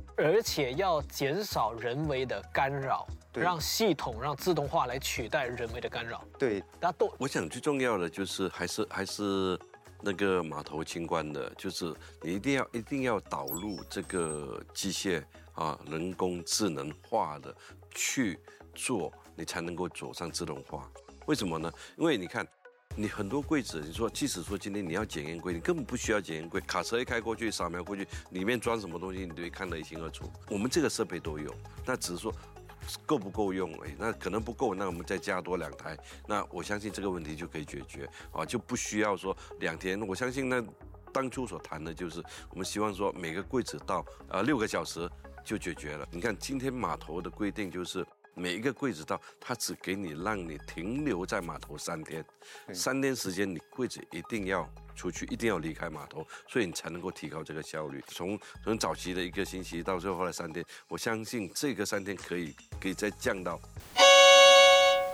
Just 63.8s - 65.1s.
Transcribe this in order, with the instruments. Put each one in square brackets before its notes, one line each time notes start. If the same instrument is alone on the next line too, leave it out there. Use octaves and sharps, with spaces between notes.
[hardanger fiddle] C#5 F#5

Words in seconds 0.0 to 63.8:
而且要减少人为的干扰。让系统让自动化来取代人为的干扰。对，大家都。我想最重要的就是还是还是那个码头清关的，就是你一定要一定要导入这个机械啊，人工智能化的去做，你才能够走上自动化。为什么呢？因为你看。你很多柜子，你说即使说今天你要检验柜，你根本不需要检验柜，卡车一开过去，扫描过去，里面装什么东西，你都会看得一清二楚。我们这个设备都有，那只是说够不够用而已。那可能不够，那我们再加多两台，那我相信这个问题就可以解决啊，就不需要说两天。我相信那当初所谈的就是，我们希望说每个柜子到呃六个小时就解决了。你看今天码头的规定就是。每一个柜子到，他只给你让你停留在码头三天，三天时间你柜子一定要出去，一定要离开码头，所以你才能够提高这个效率。从从早期的一个星期到最后的三天，我相信这个三天可以可以再降到